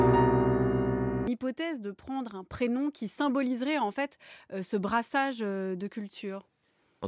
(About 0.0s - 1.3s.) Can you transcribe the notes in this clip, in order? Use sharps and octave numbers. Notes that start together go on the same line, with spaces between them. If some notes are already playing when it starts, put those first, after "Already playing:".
Already playing: C2 B2 G3 A#5
A#5